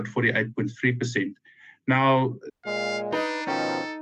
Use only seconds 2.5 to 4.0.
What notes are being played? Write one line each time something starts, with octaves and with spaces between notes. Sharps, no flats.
A#2 G#3 F5
D4 D#4 B4
B2 D#3 F3 C#4 A4 C5 G5